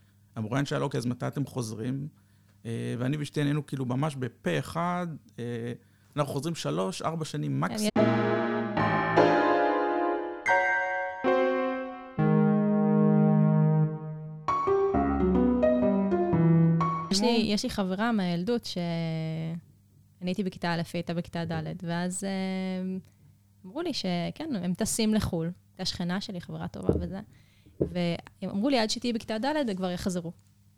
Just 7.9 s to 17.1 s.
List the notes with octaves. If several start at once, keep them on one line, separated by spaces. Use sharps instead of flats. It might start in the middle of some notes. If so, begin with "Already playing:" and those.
A#2 G#3 E4
A1 C6
D4 D#4 F4 G#4 B4 C5
C#5 F#5 A#5 G6 B6 C7
C4 F#4 C5
D#3 G#3
C#6
G4
C#2
F#3
B3
D#5
G3
F4
E3
C#6